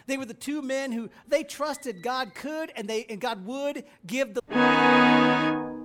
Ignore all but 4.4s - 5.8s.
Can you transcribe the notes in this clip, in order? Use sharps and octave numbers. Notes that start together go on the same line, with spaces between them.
D#3 B3 C#4 D#4 G#5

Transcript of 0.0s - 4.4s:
They were the two men who they trusted God could and they and God would give the